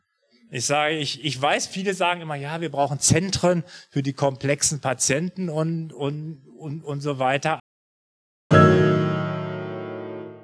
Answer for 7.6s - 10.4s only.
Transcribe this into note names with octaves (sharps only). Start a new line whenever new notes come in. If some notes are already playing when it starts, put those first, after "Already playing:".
A2 D#3 F#3 D#5 E6 G#6